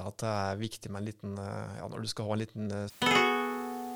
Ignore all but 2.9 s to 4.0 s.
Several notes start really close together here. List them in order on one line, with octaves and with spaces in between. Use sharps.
B3 A4 G#4 F#4